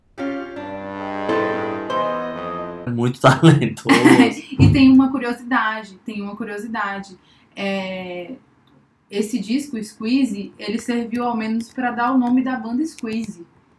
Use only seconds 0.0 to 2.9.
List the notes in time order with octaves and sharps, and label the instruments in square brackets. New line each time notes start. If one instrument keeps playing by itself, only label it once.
[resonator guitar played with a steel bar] C#4 F4 G4
[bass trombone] G2 [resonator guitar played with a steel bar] D4
[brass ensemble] G#4 D#5 G5
[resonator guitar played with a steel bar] A2 B4 [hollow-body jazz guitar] E4 A4 C5
[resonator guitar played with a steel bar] E3 [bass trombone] B3 [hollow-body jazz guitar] C5 [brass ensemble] D#5
[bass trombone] F2